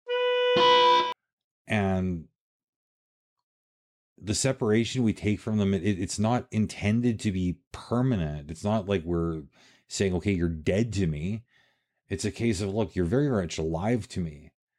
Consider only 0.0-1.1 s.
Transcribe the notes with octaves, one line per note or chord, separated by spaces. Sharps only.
B4
F4 B5